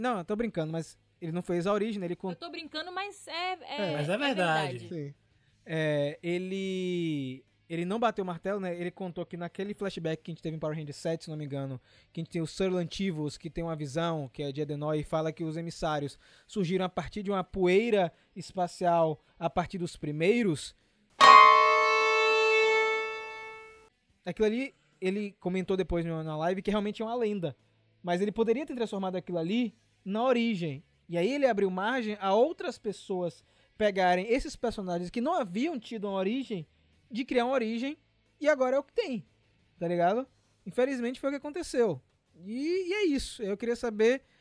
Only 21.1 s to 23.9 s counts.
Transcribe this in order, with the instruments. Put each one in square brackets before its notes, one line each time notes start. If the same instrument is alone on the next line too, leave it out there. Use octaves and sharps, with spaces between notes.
[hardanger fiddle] A4 [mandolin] D#5 C6 [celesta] C#6